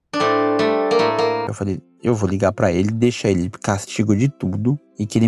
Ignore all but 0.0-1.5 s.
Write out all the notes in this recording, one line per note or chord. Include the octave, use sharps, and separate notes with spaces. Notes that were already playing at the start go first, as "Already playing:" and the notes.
D4
A2 A3 C4
G3 A3
A#3
A2 A3
A#3